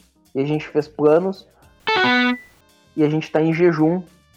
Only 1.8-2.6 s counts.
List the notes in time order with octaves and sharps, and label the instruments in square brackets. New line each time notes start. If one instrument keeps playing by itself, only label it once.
[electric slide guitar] A4
F#4
B3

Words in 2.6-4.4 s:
e a gente está em jejum.